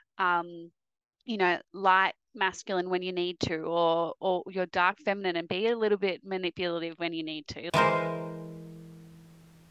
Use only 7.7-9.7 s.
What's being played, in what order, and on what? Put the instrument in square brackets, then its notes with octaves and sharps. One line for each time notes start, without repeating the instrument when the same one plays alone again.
[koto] E3 G#3 A#4 C5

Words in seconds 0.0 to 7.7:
um, you know, light masculine when you need to or or your dark feminine and be a little bit manipulative when you need to.